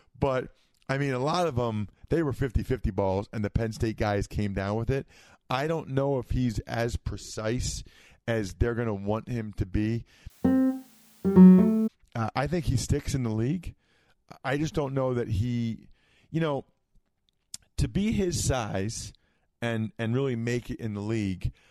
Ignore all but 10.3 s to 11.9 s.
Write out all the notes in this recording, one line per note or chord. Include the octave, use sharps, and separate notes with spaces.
C4
G3
F#3
A3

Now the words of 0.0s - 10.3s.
But I mean, a lot of them they were 50-50 balls, and the Penn State guys came down with it. I don't know if he's as precise as they're going to want him to be.